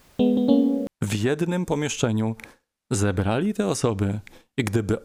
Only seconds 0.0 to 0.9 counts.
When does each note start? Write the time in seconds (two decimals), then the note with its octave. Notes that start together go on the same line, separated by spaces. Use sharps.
0.19 G#3 B3
0.37 B3
0.48 A#3 C#4